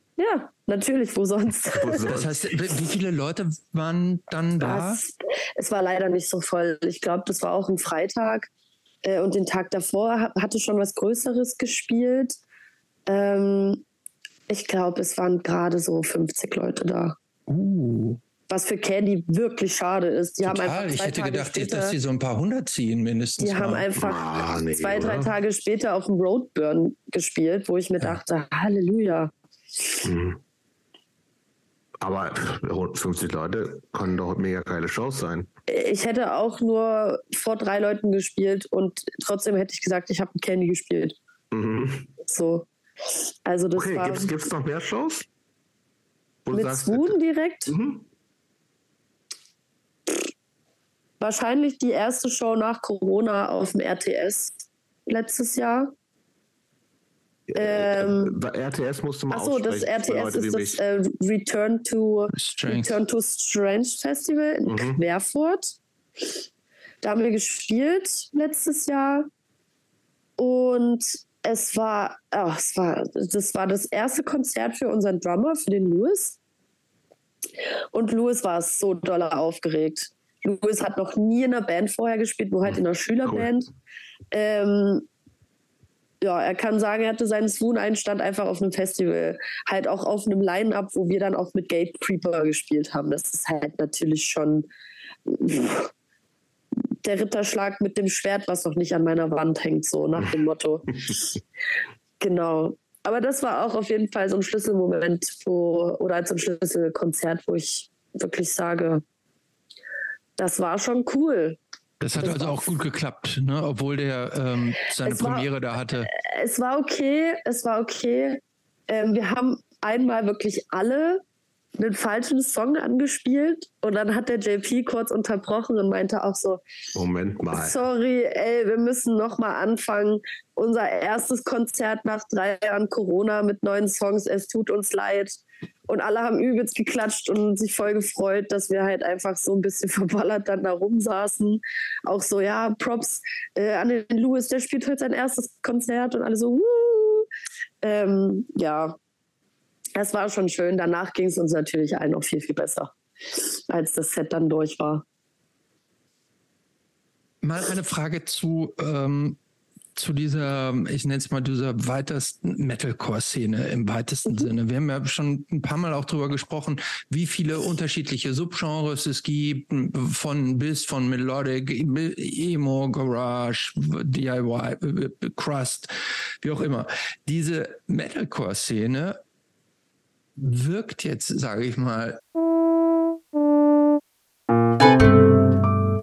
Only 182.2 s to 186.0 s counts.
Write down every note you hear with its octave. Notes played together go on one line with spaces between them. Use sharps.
E4
D4
A#2
C3 C4 A4 B4 G#5
G2 B2 A3
D6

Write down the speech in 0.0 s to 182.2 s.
Ja, natürlich, wo sonst? wo sonst? Das heißt, wie viele Leute waren dann da? Es, es war leider nicht so voll. Ich glaube, das war auch ein Freitag. Äh, und den Tag davor hatte schon was Größeres gespielt. Ähm, ich glaube, es waren gerade so 50 Leute da. Uh. Was für Candy wirklich schade ist. Die Total. haben einfach ich hätte Tage gedacht, später, dass sie so ein paar hundert ziehen mindestens. Die mal. haben einfach ah, nee, zwei, drei oder? Tage später auf dem Roadburn gespielt, wo ich mir ja. dachte, Halleluja. Mhm. Aber 50 Leute können doch mega geile Shows sein. Ich hätte auch nur vor drei Leuten gespielt und trotzdem hätte ich gesagt, ich habe ein Candy gespielt. Mhm. So. Also das okay, gibt es noch mehr Shows? mit Swoon direkt? Mhm. Wahrscheinlich die erste Show nach Corona auf dem RTS letztes Jahr. Ähm, RTS musste man Achso, das RTS ist das äh, Return to Strange. Return to Strange Festival in mhm. Querfurt. Da haben wir gespielt letztes Jahr. Und es war, oh, es war, das war das erste Konzert für unseren Drummer, für den Louis. Und Louis war so doll aufgeregt. Louis hat noch nie in einer Band vorher gespielt, nur halt in einer Schülerband. Cool. Ähm, ja, er kann sagen, er hatte seinen Swoon-Einstand einfach auf einem Festival. Halt auch auf einem Line-Up, wo wir dann auch mit Gate Creeper gespielt haben. Das ist halt natürlich schon der Ritterschlag mit dem Schwert, was noch nicht an meiner Wand hängt, so nach dem Motto. genau. Aber das war auch auf jeden Fall so ein Schlüsselmoment, wo, oder als ein Schlüsselkonzert, wo ich wirklich sage, das war schon cool. Das hat das also auch gut geklappt, ne? obwohl der ähm, seine Premiere da hatte. Es war okay, es war okay. Ähm, wir haben einmal wirklich alle einen falschen Song angespielt und dann hat der JP kurz unterbrochen und meinte auch so: Moment mal. Sorry, ey, wir müssen noch mal anfangen. Unser erstes Konzert nach drei Jahren Corona mit neuen Songs. Es tut uns leid. Und alle haben übelst geklatscht und sich voll gefreut, dass wir halt einfach so ein bisschen verballert dann da rumsaßen. Auch so, ja, Props äh, an den Louis, der spielt heute sein erstes Konzert und alle so, Wuh! Ähm, ja, es war schon schön. Danach ging es uns natürlich allen noch viel, viel besser, als das Set dann durch war. Mal eine Frage zu, ähm, zu dieser, ich nenne es mal dieser weitesten Metalcore-Szene im weitesten mhm. Sinne. Wir haben ja schon ein paar Mal auch drüber gesprochen, wie viele unterschiedliche Subgenres es gibt, von bis von Melodic, Emo, Garage, DIY, Crust, wie auch immer. Diese Metalcore-Szene wirkt jetzt, sage ich mal,